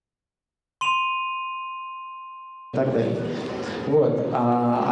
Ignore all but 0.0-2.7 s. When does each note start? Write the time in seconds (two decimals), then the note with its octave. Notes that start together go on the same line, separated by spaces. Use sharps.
0.81 C6 D#7 F7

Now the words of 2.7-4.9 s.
так далее. Вот. А,